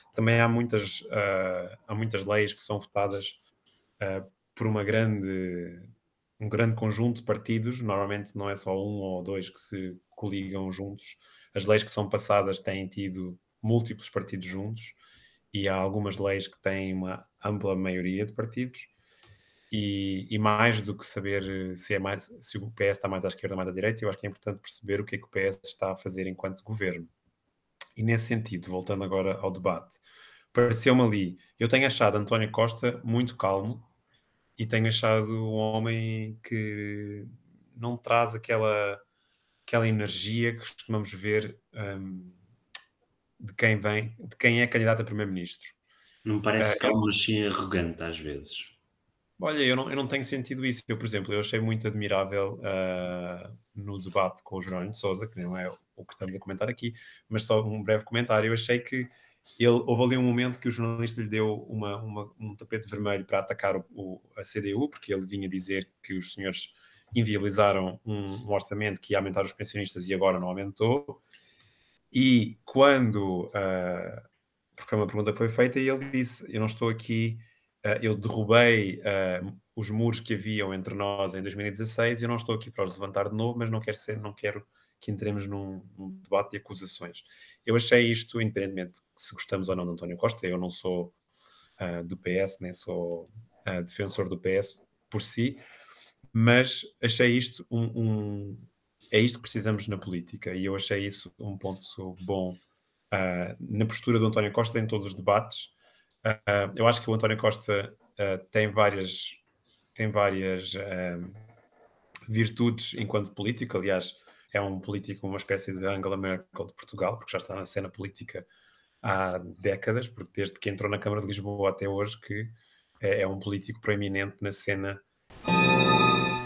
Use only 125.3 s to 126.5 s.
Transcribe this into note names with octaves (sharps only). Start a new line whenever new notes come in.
C2 B2 F3 A5 D#6